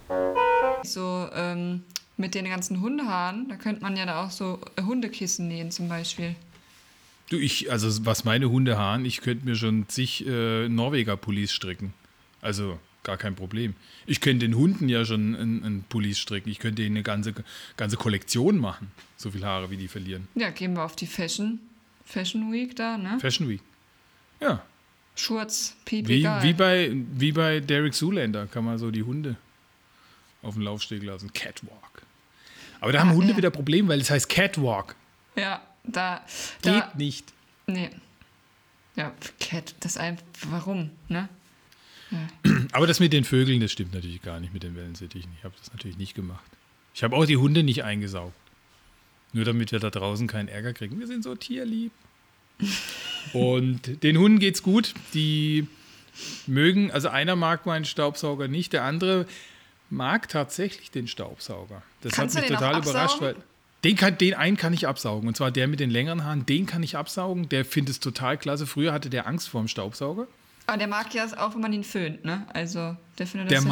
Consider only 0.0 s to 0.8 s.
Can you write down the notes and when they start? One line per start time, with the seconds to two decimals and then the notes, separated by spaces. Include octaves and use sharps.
0.10 F#2
0.35 A#4 B4
0.62 C4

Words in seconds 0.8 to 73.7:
so ähm, mit den ganzen Hundehaaren, da könnte man ja da auch so äh, Hundekissen nähen zum Beispiel. Du, ich, also was meine Hunde haaren, ich könnte mir schon zig äh, Norweger-Pullis stricken. Also gar kein Problem. Ich könnte den Hunden ja schon einen, einen Pullis stricken. Ich könnte ihnen eine ganze, ganze Kollektion machen. So viel Haare, wie die verlieren. Ja, gehen wir auf die Fashion, Fashion Week da, ne? Fashion Week. Ja. Schurz, Piep, Wie, egal. wie, bei, wie bei Derek Zoolander kann man so die Hunde auf den Laufsteg lassen. Catwalk. Aber da haben Ah, Hunde ja. wieder Probleme, weil es heißt Catwalk. Ja, da. Geht da nicht. nee. Ja, Cat, das ein. Warum, ne? Aber das mit den Vögeln, das stimmt natürlich gar nicht mit den Wellensittichen. Ich habe das natürlich nicht gemacht. Ich habe auch die Hunde nicht eingesaugt. Nur damit wir da draußen keinen Ärger kriegen. Wir sind so tierlieb. Und den Hunden geht's gut. Die mögen, also einer mag meinen Staubsauger nicht, der andere mag tatsächlich den Staubsauger. Das Kannst hat mich total überrascht, weil den, kann, den einen kann ich absaugen. Und zwar der mit den längeren Haaren, den kann ich absaugen. Der findet es total klasse. Früher hatte der Angst vor dem Staubsauger. Aber der mag ja auch, wenn man ihn föhnt, ne? Also, der findet Der das ja-